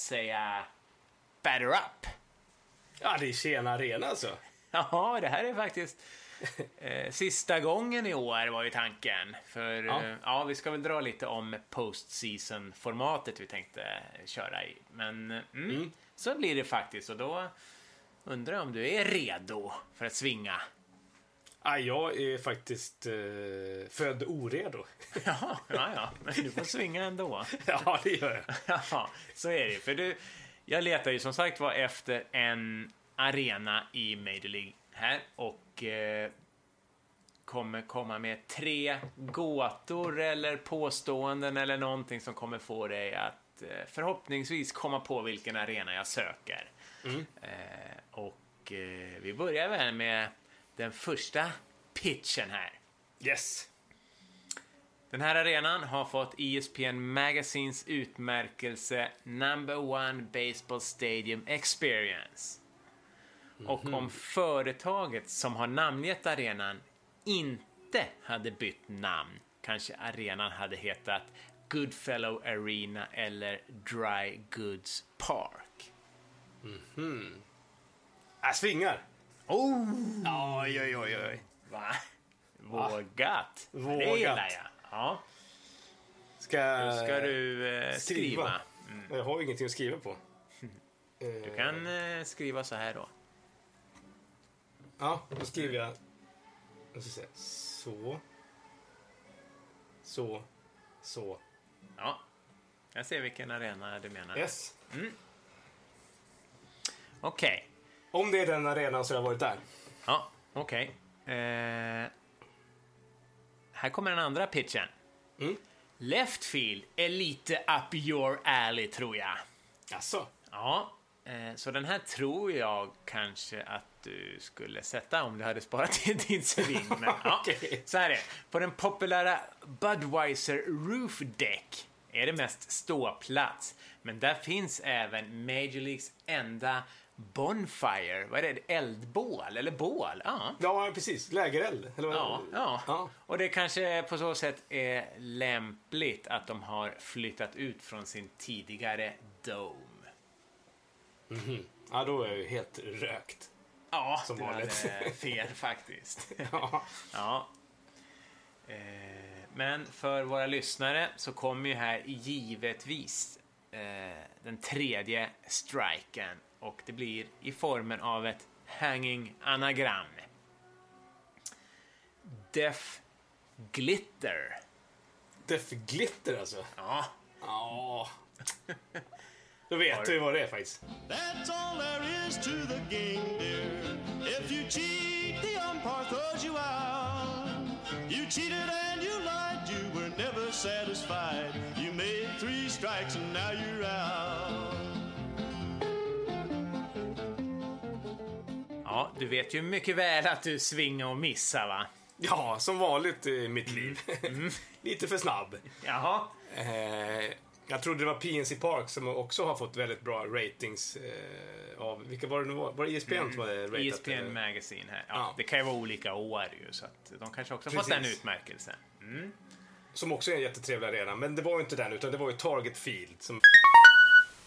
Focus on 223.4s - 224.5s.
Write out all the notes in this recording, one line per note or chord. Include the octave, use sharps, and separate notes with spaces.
G#6
A#6
C#6
A#5
F#6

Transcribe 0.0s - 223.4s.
säga batter up. Ja, det är Tjena Arena alltså. Ja, det här är faktiskt eh, sista gången i år var ju tanken. För Ja. ja. ja, vi ska väl dra lite om postseason-formatet vi tänkte köra i. Men eh, mm, så blir det faktiskt och då undrar jag om du är redo för att svinga. Ja, jag är faktiskt eh, född oredo. Jaha, ja, ja, men du får svinga ändå. ja, det gör jag. Ja, så är det För du, jag letar ju som sagt var efter en arena i Major League här och eh, kommer komma med tre gåtor eller påståenden eller någonting som kommer få dig att eh, förhoppningsvis komma på vilken arena jag söker. Eh, och vi börjar väl med den första pitchen här. Yes. Den här arenan har fått ESPN Magazines utmärkelse Number One Baseball Stadium Experience. Och om företaget som har namngett arenan inte hade bytt namn kanske arenan hade hetat Goodfellow Arena eller Dry Goods Park. Jag svingar. Oh! Oj, oj, oj, oj. Va? Vågat. Det Vågat. gillar jag. Ja. Ska, Då ska du eh, skriva. Jag har ingenting att skriva på. Du kan eh, skriva så här då. Ja, då skriver jag... Jag ska se. Så. Så. Så. Ja. Jag ser vilken arena du menar. Yes. Okej. Om det är den arenan så har jag varit där. Ja, okej. Eh, här kommer den andra pitchen. Mm. Left field är lite up your alley, tror jag. Alltså. Ja, så den här tror jag kanske att du skulle sätta om du hade sparat till din sving. Men, ja. Så här är det. På den populära Budweiser Roof Deck är det mest ståplats. Men där finns även Major Leagues enda Bonfire. Vad är det? Eldbål? Eller bål? Ja. Ja, precis. Lägereld. Eller vad? Ja, ja. ja. Och det kanske på så sätt är lämpligt att de har flyttat ut från sin tidigare Dome. Ja, då är jag ju helt rökt. Ja, Som du vanligt. hade fel faktiskt. Ja. ja. Eh, Men för våra lyssnare så kommer ju här givetvis eh, den tredje striken och det blir i formen av ett hanging anagram. Def Glitter. Def Glitter alltså. Ja, Ja. Då vet du vad det är faktiskt. That's all there is to the game, dear. If you cheat, the umpire throws you out. You cheated and you lied, you were never satisfied. You made three strikes and now you're out. ja, du vet ju mycket väl att du svingar och missar va? Ja, som vanligt i mitt liv. Lite för snabb. Jaha. Eh, jag trodde det var PNC Park som också har fått väldigt bra ratings eh, av... Vilka var det nu var? Var det ESPN som hade ratat? ESPN eller? Magazine här. Ja, Ja. Det kan ju vara olika år ju, så att de kanske också har fått den utmärkelsen. Som också är en jättetrevlig arena. Men det var ju inte den, utan det var ju Target Field som